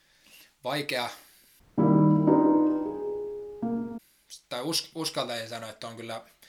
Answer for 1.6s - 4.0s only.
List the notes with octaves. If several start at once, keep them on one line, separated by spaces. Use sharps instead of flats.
D#3 G3 A#3 E4 G4
D4 D#4 F4 G4 B4
G#4
A#3